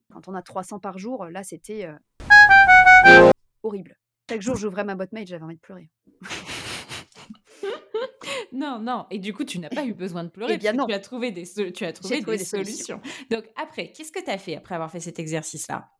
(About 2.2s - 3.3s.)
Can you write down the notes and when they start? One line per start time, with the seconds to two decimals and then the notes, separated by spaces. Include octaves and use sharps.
2.31 G#5
2.50 G5
2.68 F#5
2.86 F#5
3.04 A#2 F3 G#3 C4 G5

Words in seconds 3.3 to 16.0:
horrible. Chaque jour, j'ouvrais ma boîte mail, j'avais envie de pleurer. non, non. Et du coup, tu n'as pas eu besoin de pleurer. Eh bien non. Tu as trouvé des, tu as trouvé des, solutions. Donc après, qu'est-ce que tu as fait après avoir fait cet exercice-là?